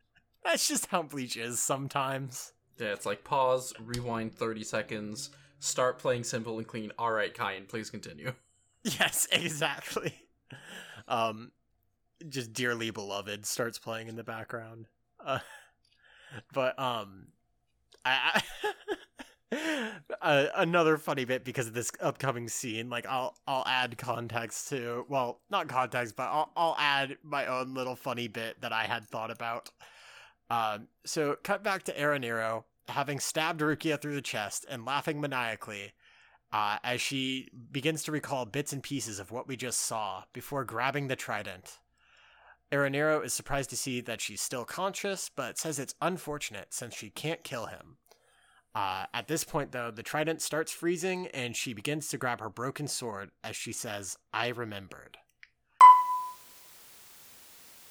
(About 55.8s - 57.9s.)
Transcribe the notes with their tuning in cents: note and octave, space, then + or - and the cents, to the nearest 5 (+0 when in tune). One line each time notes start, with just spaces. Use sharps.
B5 +25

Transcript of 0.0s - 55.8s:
That's just how Bleach is sometimes. Yeah, it's like pause, rewind 30 seconds, start playing simple and clean. All right, Kaien, please continue. Yes, exactly. Um, just dearly beloved starts playing in the background. Uh, but um, I, I uh, another funny bit because of this upcoming scene. Like I'll I'll add context to well not context, but I'll I'll add my own little funny bit that I had thought about. Um, so cut back to Aaroniero having stabbed Rukia through the chest and laughing maniacally uh, as she begins to recall bits and pieces of what we just saw before grabbing the trident. Aaroniero is surprised to see that she's still conscious, but says it's unfortunate since she can't kill him. Uh, at this point, though, the trident starts freezing and she begins to grab her broken sword as she says, I remembered.